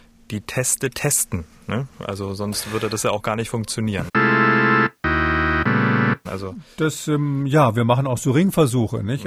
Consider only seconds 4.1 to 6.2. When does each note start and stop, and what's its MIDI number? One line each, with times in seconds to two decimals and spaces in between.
4.15 4.86 48
4.15 4.86 56
4.15 4.86 57
4.15 4.86 64
4.15 4.86 65
4.15 4.86 69
5.04 5.62 39
5.04 5.62 64
5.04 5.62 66
5.04 5.62 75
5.04 5.62 79
5.65 6.13 46
5.65 6.13 49
5.65 6.13 55
5.65 6.13 57
5.65 6.13 59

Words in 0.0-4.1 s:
die Teste testen. Ne? Also sonst würde das ja auch gar nicht funktionieren.